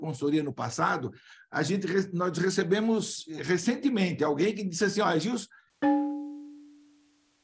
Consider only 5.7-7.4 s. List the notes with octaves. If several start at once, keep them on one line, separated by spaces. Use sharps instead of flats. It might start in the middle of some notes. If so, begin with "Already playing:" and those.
D4 C#5 G#5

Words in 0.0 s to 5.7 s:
consultoria no passado. A gente, nós recebemos recentemente alguém que disse assim: Ó, Gilson,